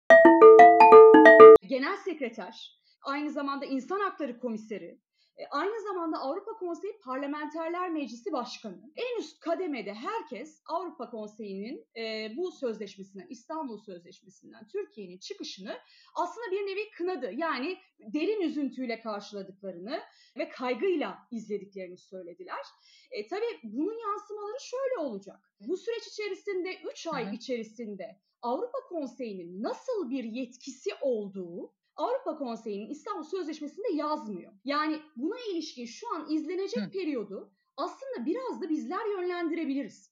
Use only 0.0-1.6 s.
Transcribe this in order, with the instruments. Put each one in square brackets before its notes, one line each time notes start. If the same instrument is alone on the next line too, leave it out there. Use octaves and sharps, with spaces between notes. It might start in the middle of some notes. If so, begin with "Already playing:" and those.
[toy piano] E5
E4
A4
F5
A5
A4
D#4
E5
A4